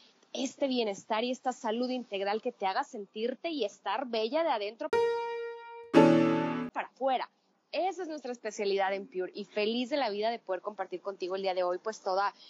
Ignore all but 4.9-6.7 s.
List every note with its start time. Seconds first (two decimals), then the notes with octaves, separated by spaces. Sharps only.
4.93 A#4
5.94 B2 E3 C#4 D4 A4